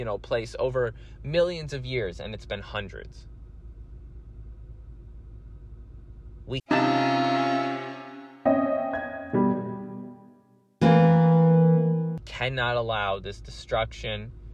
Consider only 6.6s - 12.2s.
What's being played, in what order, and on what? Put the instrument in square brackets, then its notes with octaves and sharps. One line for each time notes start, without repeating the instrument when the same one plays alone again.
[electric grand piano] C3 [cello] C#4 [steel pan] D#4 A5 [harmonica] F4 E5
[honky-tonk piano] C4 C#4 C#5 D#5 E5 G5
G#6
B2 G3
[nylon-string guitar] E3 A#3 C4